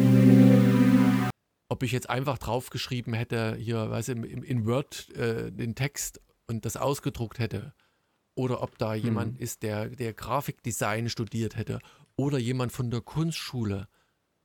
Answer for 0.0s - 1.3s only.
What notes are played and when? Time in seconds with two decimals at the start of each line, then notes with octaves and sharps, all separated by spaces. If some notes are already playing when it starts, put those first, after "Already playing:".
Already playing: B2 G3 C4
0.17 B3
0.47 C4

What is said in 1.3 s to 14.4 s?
ob ich jetzt einfach draufgeschrieben hätte, hier, weiß ich, in, in Word äh, den Text und das ausgedruckt hätte oder ob da jemand mhm. ist, der, der Grafikdesign studiert hätte oder jemand von der Kunstschule.